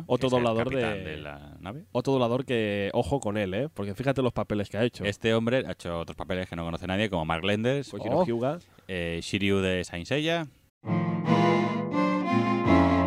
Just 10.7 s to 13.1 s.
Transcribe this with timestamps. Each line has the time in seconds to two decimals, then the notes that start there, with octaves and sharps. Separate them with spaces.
10.85 A2 D#3 F3
11.24 A#2 E3 G#3 A#3 F4 B4
11.91 F#3 D4 C5
12.27 A#2 G#3 C4 F4
12.65 F2 C#4 E4 F4